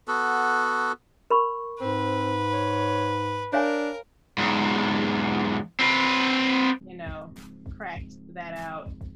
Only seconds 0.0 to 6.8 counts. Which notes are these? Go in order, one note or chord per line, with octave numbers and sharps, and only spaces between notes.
B3 F#4 A4
A#4 B5 C#6
G#2 C4 B4
C#5
D4 A#4 C#5 F5 G#5
E2 G#2
C4 B4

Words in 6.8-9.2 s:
you know, cracked that out.